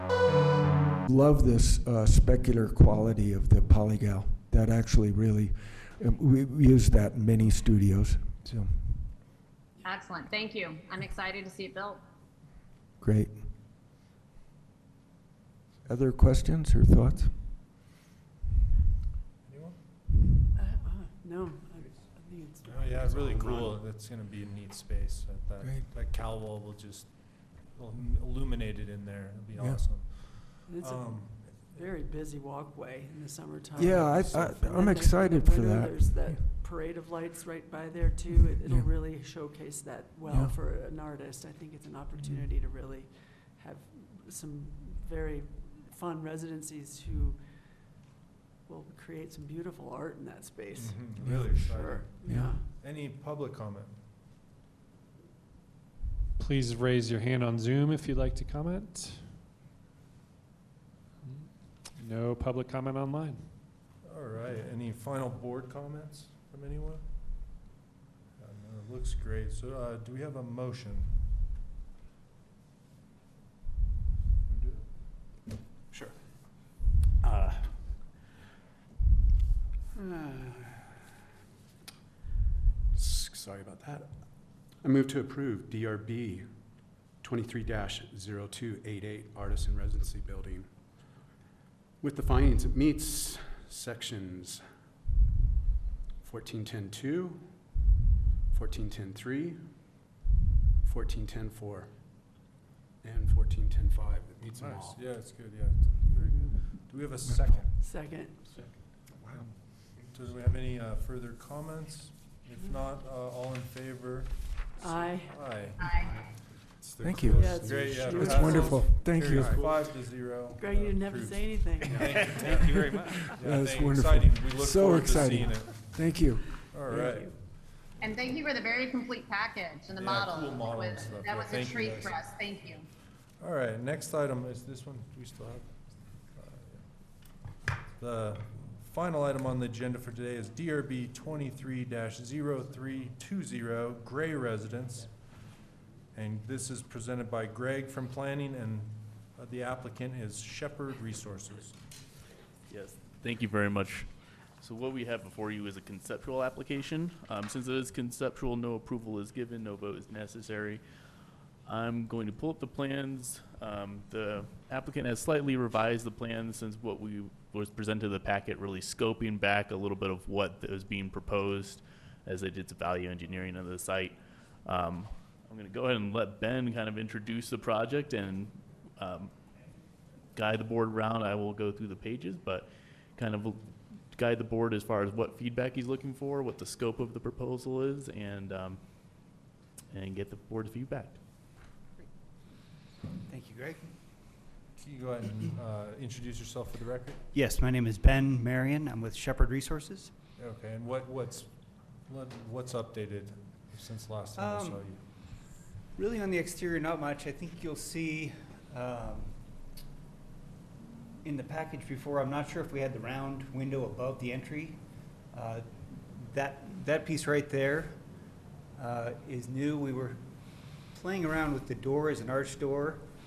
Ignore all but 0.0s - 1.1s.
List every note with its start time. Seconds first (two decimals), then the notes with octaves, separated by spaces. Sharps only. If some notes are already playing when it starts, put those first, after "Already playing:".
Already playing: F#2
0.09 B4
0.28 D3
0.64 F#2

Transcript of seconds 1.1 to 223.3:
loved this uh, specular quality of the polygal. That actually really um, we use that in many studios. So excellent, thank you. I'm excited to see it built. Great. Other questions or thoughts? Anyone? Uh, uh, no, Oh, yeah, it's really cool. That's going to be a neat space. That, Great. that Kalwall will just will illuminate it in there. It'll be Yeah. awesome. It's Um, a very busy walkway in the summertime. Yeah, I- So I- from I'm the- excited for window, that. There's that parade of lights right by there too. It- It'll Yeah. really showcase that well Yeah. for an artist. I think it's an opportunity to really have some very fun residencies who will create some beautiful art in that space. Mhm, for Really Sure, exciting. yeah. Any public comment? Please raise your hand on Zoom if you'd like to comment. No public comment online. All right. Any final board comments from anyone? Uh, no, it looks great. So, uh, do we have a motion? Wanna do it? Sure. Uh, uh, Sorry about that. I move to approve DRB 23-0288 Artisan Residency Building. With the findings, it meets sections 1410-2, 1410-3, 1410-4, and 1410-5. It meets them Nice, all. yeah, it's good, yeah, it's very good. Do we have a second? Second. Wow. Do we have any uh, further comments? If not, uh, all in favor? Aye. Aye. Aye. Thank you. Yeah, it's Great, yeah. That's passes. wonderful. Thank you. Carries Five to zero. Greg, you didn't have to say anything. Thank you very much. Yeah, That's thank- wonderful. Exciting, we look So forward to exciting. it. Thank you. All right. And thank you for the very complete package and the Yeah, model. cool model It and was- stuff. That was a thank you, treat guys. for us. Thank you. All right, next item is this one, do we still have? uh, The final item on the agenda for today is DRB twenty-three 320 Gray Residence. And this is presented by Greg from Planning, and uh, the applicant is Shepherd Resources. Yes, thank you very much. So what we have before you is a conceptual application. Um, Since it is conceptual, no approval is given, no vote is necessary. I'm going to pull up the plans. Um, The applicant has slightly revised the plans since what we was presented to the packet, really scoping back a little bit of what was being proposed as they did some value engineering of the site. Um, I'm going to go ahead and let Ben kind of introduce the project and um, guide the board around. I will go through the pages, but kind of guide the board as far as what feedback he's looking for, what the scope of the proposal is, and, um, and get the board's feedback. Thank you, Greg. Can you go ahead and uh, introduce yourself for the record? Yes, my name is Ben Marion. I'm with Shepherd Resources. Okay, and what, what's, what- what's updated since last time I Um, saw you? Really on the exterior, not much. I think you'll see um, in the package before, I'm not sure if we had the round window above the entry. Uh, That, that piece right there uh, is new. We were playing around with the door as an arch door,